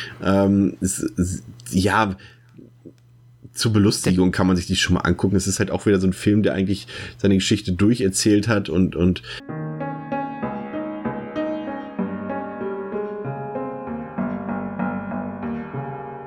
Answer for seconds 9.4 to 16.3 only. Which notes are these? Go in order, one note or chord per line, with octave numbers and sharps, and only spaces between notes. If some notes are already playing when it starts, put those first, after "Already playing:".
Already playing: C#4
D#3
C#4
C#4
C#2
D#4
C#2
D#4
C#4
G2
C#4
G3
G#3
C#3
C4
D#2
G1
G1
G1
G1
D#2
C#3